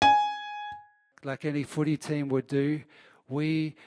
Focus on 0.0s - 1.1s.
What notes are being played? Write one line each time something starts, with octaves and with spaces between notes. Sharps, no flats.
G#5